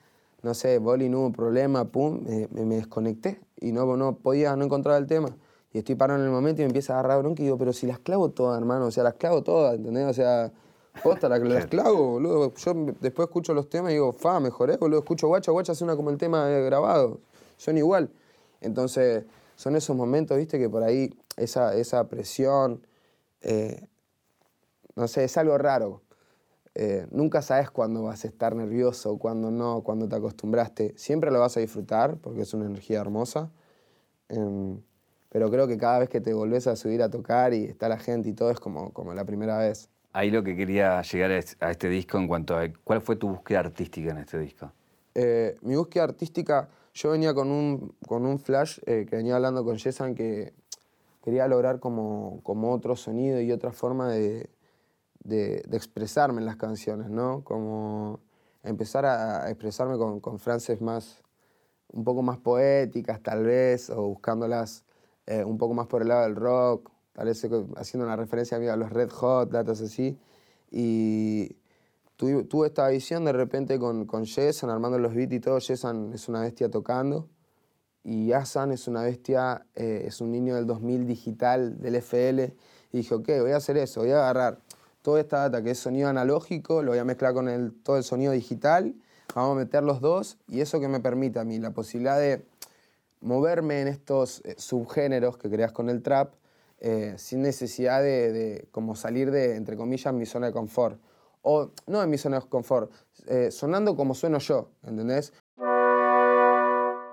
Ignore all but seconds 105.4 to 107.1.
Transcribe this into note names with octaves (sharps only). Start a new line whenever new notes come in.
B3 F#4 B4 D5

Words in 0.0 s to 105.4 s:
no sé, boli, no hubo problema, pum, me, desconecté y no, no podía, no encontraba el tema. Y estoy parado en el momento y me empieza a agarrar bronca y digo, pero si las clavo todas, hermano, o sea, las clavo todas, ¿entendés? O sea, posta, las, las clavo, boludo. Yo después escucho los temas y digo, fa, mejoré, boludo, escucho guacha, guacha suena como el tema grabado, son igual. Entonces, son esos momentos, viste, que por ahí esa, esa presión, eh, no sé, es algo raro. Eh, nunca sabes cuándo vas a estar nervioso, cuándo no, cuándo te acostumbraste. Siempre lo vas a disfrutar porque es una energía hermosa. Em, pero creo que cada vez que te volvés a subir a tocar y está la gente y todo es como, como la primera vez. Ahí lo que quería llegar a este disco en cuanto a cuál fue tu búsqueda artística en este disco. Eh, mi búsqueda artística, yo venía con un, con un flash eh, que venía hablando con Jessan que quería lograr como, como otro sonido y otra forma de, de, expresarme en las canciones, ¿no? Como empezar a expresarme con, con frases más, un poco más poéticas tal vez, o buscándolas eh, un poco más por el lado del rock, haciendo una referencia a los Red Hot, datos así. Y tuve, esta visión de repente con, con Jason, armando los beats y todo. Jason es una bestia tocando. y Asan es una bestia, eh, es un niño del 2000 digital, del FL, y dije, ok, voy a hacer eso, voy a agarrar toda esta data que es sonido analógico, lo voy a mezclar con el, todo el sonido digital, vamos a meter los dos, y eso que me permite a mí la posibilidad de moverme en estos eh, subgéneros que creas con el trap, eh, sin necesidad de, como salir de, entre comillas, mi zona de confort. O no en mi zona de confort, eh, sonando como sueno yo, ¿entendés?